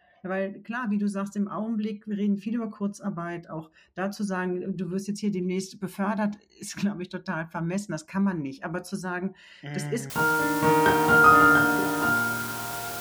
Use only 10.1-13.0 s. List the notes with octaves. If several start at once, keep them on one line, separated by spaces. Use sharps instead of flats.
D#3 F6
D4
D#3
G3 G6
D#3 F6
D#6
D4
F6
D#3 G6
G3
A#2 F6